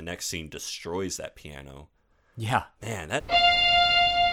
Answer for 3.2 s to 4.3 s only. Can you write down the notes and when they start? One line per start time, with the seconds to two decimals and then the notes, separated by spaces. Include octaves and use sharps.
3.32 F5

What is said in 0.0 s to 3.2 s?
next scene destroys that piano. Yeah. Man, that